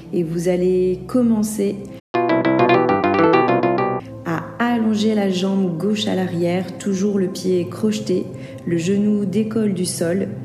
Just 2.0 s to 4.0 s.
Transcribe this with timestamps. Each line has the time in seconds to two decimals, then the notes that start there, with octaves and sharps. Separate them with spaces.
2.14 B2 F4
2.29 C2 E4
2.45 C2 E4
2.59 B2 F4
2.69 F4
2.74 E3 G4
2.89 G2 G4
3.04 G2 F4
3.14 G4
3.19 E3 A4
3.33 B2 G4
3.48 C2 F4
3.63 C2 F4
3.78 B2 G4